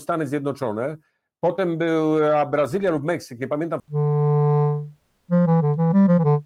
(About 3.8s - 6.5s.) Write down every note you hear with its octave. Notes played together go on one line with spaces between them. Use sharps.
D3
F3
E3
D3
E3
G3
F3
E3
D3